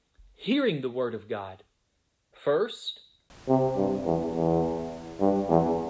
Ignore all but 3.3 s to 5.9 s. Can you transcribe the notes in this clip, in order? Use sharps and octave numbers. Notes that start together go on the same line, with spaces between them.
C3
G2
E2
E2
G2
E2